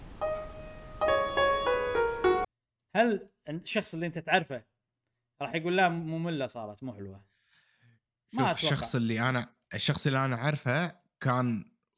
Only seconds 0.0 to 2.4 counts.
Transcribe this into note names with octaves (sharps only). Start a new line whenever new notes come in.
D#5
D#5
C#5
C#5
B4
A#4
F#4